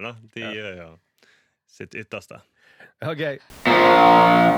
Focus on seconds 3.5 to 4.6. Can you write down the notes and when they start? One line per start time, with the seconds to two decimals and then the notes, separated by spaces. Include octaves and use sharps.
3.67 A#2 F3